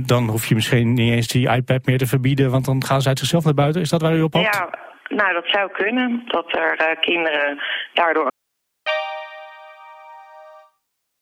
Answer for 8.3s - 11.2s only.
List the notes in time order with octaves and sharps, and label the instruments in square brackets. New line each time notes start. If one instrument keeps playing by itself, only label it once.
[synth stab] D#5 G5 A#5 D6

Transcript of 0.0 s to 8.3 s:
dan hoef je misschien niet eens die iPad meer te verbieden, want dan gaan ze uit zichzelf naar buiten. Is dat waar u op hoopt? Ja, nou dat zou kunnen. Dat er uh, kinderen daardoor